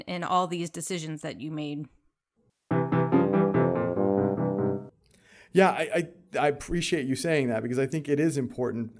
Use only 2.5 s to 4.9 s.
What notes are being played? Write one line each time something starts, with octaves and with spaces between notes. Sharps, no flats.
C3 E3
C3 E3
G2 C#3 F3
E3 G3
F2 C3 E3
A#2
G2 A#2
G#2 C3
G2 C3 E3
G#2 C3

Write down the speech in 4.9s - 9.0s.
yeah, I, I, I, appreciate you saying that because I think it is important.